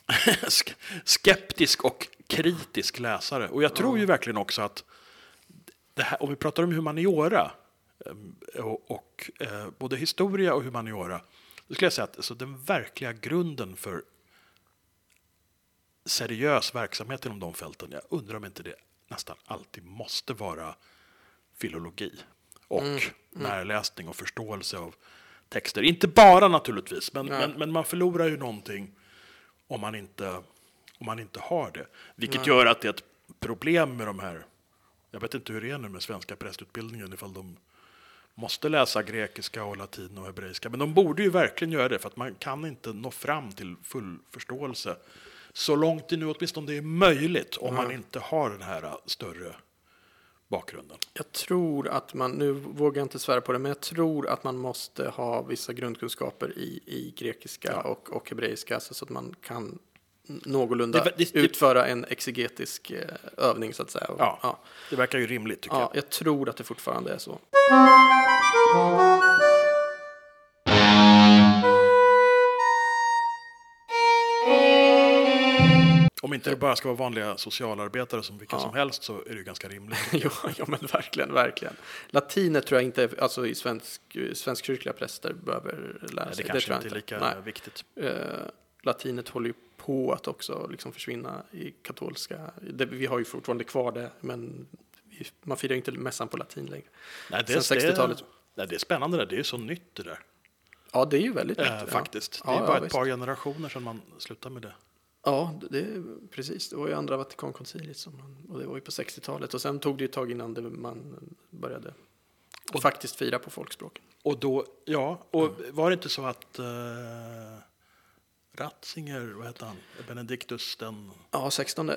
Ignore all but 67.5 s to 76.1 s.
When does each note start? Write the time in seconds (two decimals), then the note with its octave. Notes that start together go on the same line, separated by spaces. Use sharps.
67.54 C#5
67.71 C4
67.85 C6
68.10 G5
68.28 B5
68.42 D6
68.54 A#4
68.73 F3
68.97 F#4
69.21 F#6
69.40 D5
70.67 F2 G#2
71.63 B4
72.59 A#5
73.90 A#4
74.43 B3 C#4
75.22 C4
75.59 F2 D3 E3